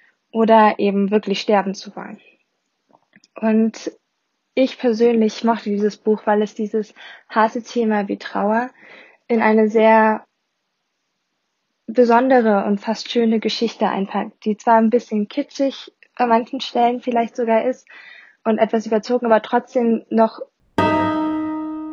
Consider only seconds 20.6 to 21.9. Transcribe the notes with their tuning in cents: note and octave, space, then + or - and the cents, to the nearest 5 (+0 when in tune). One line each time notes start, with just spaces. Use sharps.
D#4 +0 E5 +0